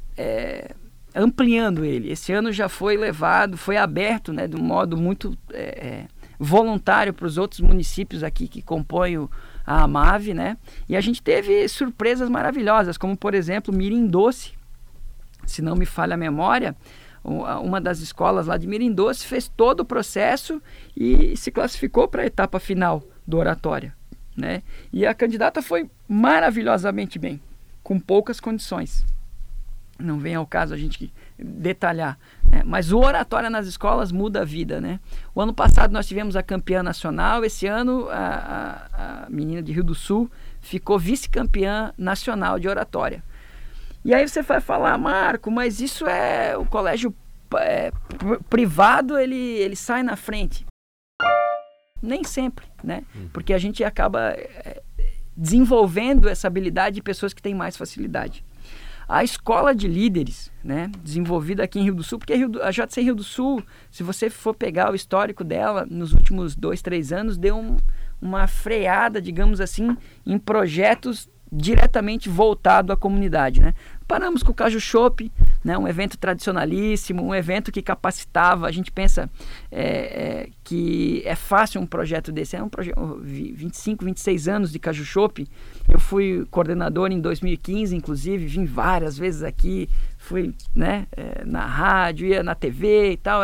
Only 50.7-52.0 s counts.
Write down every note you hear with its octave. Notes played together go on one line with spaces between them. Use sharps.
D5 F5 D6 F6